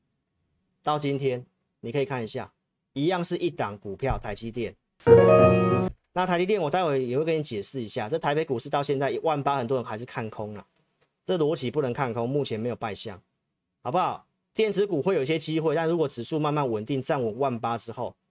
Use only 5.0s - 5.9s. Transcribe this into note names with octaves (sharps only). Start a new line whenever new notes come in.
A#2 F#3 A#4
C#5
D#5
A#2 F#3 D#5
F#3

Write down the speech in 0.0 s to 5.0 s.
到今天你可以看一下，一样是一档股票台积电。